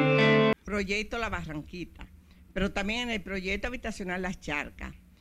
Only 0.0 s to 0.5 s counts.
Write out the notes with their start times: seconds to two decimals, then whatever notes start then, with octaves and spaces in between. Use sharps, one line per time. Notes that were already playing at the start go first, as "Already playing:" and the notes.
Already playing: D3 C4
0.18 A3